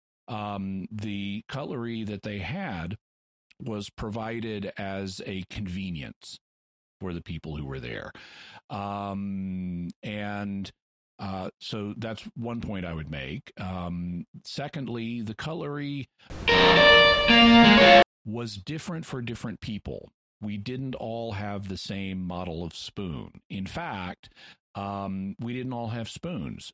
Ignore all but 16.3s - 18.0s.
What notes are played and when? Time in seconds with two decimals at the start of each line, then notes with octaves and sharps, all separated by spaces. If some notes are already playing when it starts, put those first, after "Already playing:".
16.49 F2 A#4
16.77 D5
17.29 A#3
17.64 G#3
17.77 F4 C#5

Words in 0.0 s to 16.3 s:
Um, the cutlery that they had was provided as a convenience for the people who were there. Um, and uh, so that's one point I would make. Um, secondly, the cutlery